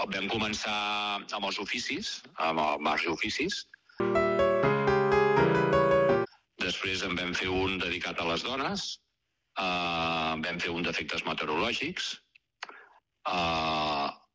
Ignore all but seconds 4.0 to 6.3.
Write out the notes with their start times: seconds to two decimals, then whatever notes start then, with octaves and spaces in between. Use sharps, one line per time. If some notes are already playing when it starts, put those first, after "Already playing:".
Already playing: A#2 G3
4.15 E5
4.39 C#5
4.63 C#3 G#3 G#4
4.87 G4
5.12 G#4
5.36 C#3 E3 G3 A#4
5.55 B4
5.73 C#5
5.91 C#5
6.09 A#2 G4